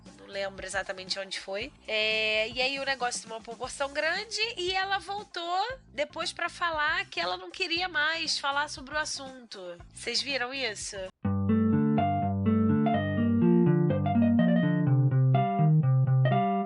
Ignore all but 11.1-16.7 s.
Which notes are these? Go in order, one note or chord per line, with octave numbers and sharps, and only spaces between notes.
G2
A3
D3
G2 F5
G2
A3
D3
F5
G2 D#5
A#3
F3
D3
G2 C5
F5
A#3
D#5
F3 D#5
D5
D#5
D3
C3
C3
G3 F5
D#3
C3
C3
D#5
G3 F5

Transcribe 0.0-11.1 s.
não lembro exatamente onde foi. É, e aí o negócio tomou uma proporção grande e ela voltou depois pra falar que ela não queria mais falar sobre o assunto. Vocês viram isso?